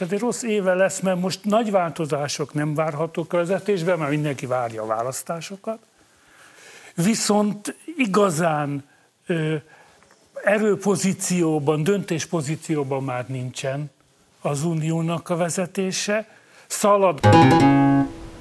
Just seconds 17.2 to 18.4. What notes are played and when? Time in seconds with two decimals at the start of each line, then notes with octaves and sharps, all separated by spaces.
17.23 G#2
17.33 E3
17.42 C3
17.51 E3
17.60 C#3